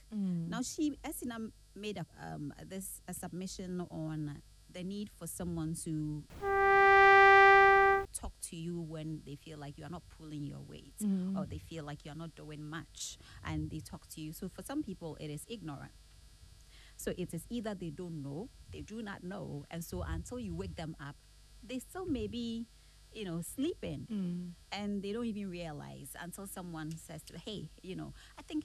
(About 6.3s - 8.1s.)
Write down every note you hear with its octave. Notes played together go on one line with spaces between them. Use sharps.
G4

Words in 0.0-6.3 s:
mm. Now she Esina made a, um, this a submission on the need for someone to